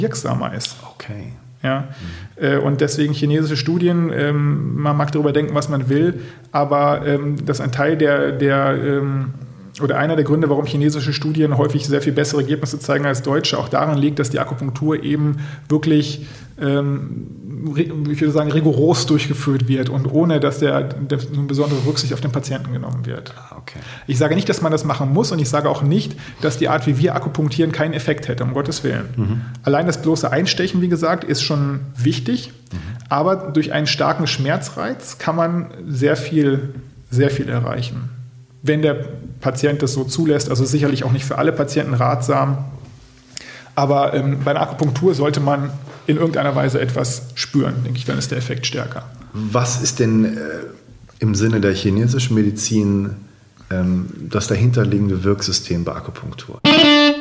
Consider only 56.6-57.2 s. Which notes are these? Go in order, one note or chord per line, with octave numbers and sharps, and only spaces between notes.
D4
D#4
E4
D4